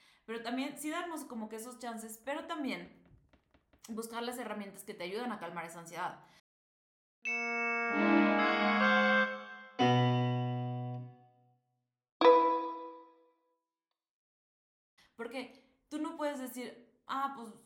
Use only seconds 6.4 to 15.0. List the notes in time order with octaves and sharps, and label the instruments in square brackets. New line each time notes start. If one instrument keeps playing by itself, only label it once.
[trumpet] A#3 [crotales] C#7 E7
[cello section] G#3 [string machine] D4 E4
[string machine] F#5 C#6 [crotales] E6 G#6 C7
[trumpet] C5 [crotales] D6 F6 G6
[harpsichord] B2 B3
[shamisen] E4 B4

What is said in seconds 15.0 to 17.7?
Porque tú no puedes decir, ah, pues